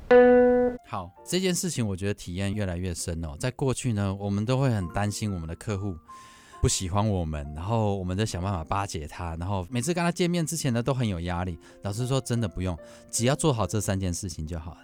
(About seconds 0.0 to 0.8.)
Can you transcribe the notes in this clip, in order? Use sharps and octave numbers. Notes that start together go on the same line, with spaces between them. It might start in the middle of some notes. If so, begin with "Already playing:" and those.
B3